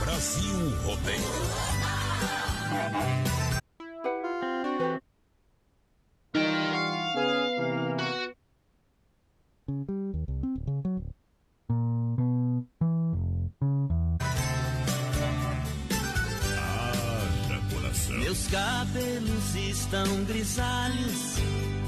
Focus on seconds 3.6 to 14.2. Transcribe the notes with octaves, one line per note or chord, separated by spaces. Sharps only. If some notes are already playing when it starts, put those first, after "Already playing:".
E4
G4 B4 F#5
F4
C4
D4 F#4
E3 G4 A4 B4
E3 G3 D#4 F4 A#4 G5
F5 F#5 C#6 C#7
C#3 B3 G#4 B4
C3 E3 A#3
F#4
C#3
G3
D#2
C2
C4
D1
C#3
F#3
D1
A#2
B2
E3
F1
C#3
E2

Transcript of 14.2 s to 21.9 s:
Haja coração. Meus cabelos estão grisalhos